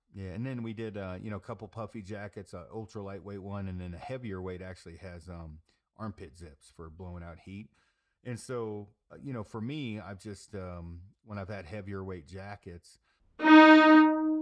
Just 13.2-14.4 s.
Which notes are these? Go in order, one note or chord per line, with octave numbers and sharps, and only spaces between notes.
D#4